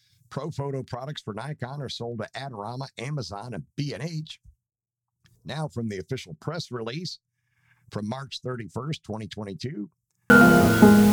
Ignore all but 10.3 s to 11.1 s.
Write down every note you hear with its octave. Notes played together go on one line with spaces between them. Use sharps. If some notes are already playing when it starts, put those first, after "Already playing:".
Already playing: C#3 G#3 B3 F6 F#6
F3
A2
G#3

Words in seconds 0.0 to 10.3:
Profoto products for Nikon are sold at Adorama, Amazon, and B&H. Now from the official press release from March 31st, 2022,